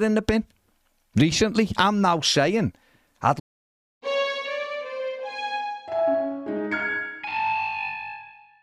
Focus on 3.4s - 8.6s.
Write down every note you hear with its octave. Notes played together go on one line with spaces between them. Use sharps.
C#5
D5
C5
G#5
E5 G#5
C#4
G#3 D#4
F6 G#6 C#7
G#5 A5